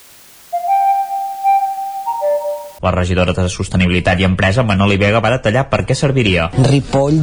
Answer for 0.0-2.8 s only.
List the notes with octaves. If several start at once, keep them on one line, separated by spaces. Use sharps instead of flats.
F5
G5
G5
A#5
D5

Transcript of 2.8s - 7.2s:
La regidora de Sostenibilitat i Empresa, Manoli Vega, va detallar per què serviria. Ripoll